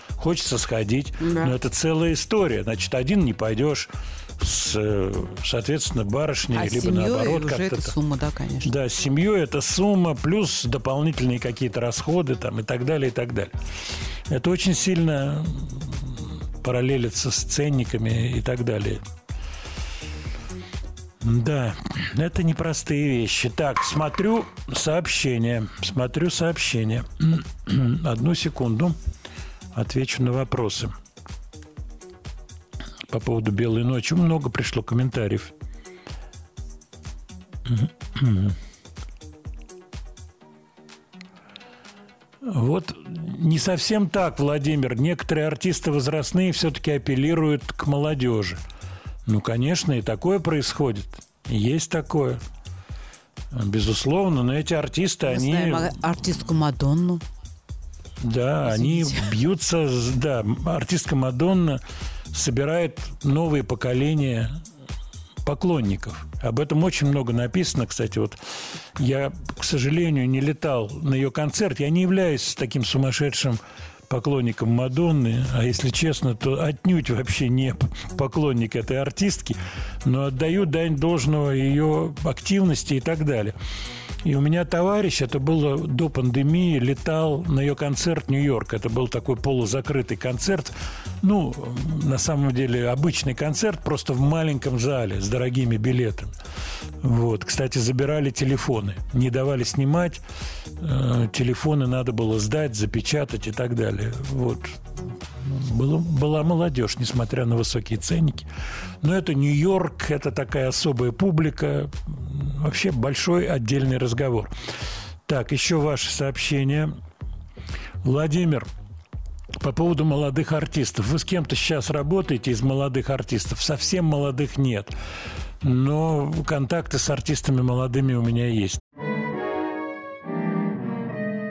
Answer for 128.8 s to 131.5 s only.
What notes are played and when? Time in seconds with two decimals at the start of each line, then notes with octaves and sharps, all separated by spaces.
128.97 D3 D#3 G#3 A3 B4
129.35 D#4 F#4 G#4 A#4 C#5
129.67 C#5
130.24 E3 F3 G#3 A#3 D4 G4
130.77 B2 D3 E3 F#3 G3 A#3
131.11 G#3 A3 D#5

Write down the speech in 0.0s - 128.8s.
хочется сходить, Да. но это целая история. Значит, один не пойдешь, с, соответственно, барышней, А либо наоборот как-то так. сумма, да, конечно. Да, с семьей это сумма, плюс дополнительные какие-то расходы там, и так далее, и так далее. Это очень сильно параллелится с ценниками и так далее. Да, это непростые вещи. Так, смотрю сообщение. Смотрю сообщение. Одну секунду. Отвечу на вопросы. По поводу «Белой ночи» много пришло комментариев. Вот не совсем так, Владимир. Некоторые артисты возрастные все-таки апеллируют к молодежи. Ну, конечно, и такое происходит. Есть такое. Безусловно, но эти артисты, Мы они... знаем а- артистку Мадонну. Да, Извините. они бьются, да, артистка Мадонна собирает новые поколения поклонников. Об этом очень много написано, кстати. Вот я, к сожалению, не летал на ее концерт. Я не являюсь таким сумасшедшим поклонником Мадонны, а если честно, то отнюдь вообще не поклонник этой артистки, но отдаю дань должного ее активности и так далее. И у меня товарищ, это было до пандемии, летал на ее концерт в Нью-Йорк. Это был такой полузакрытый концерт. Ну, на самом деле, обычный концерт, просто в маленьком зале с дорогими билетами. Вот. Кстати, забирали телефоны. Не давали снимать. Э, Телефоны надо было сдать, запечатать и так далее. Вот. Было, была молодежь, несмотря на высокие ценники. Но это Нью-Йорк, это такая особая публика. Вообще большой отдельный разговор. Так, еще ваше сообщение. Владимир, по поводу молодых артистов. Вы с кем-то сейчас работаете из молодых артистов? Совсем молодых нет. Но контакты с артистами молодыми у меня есть.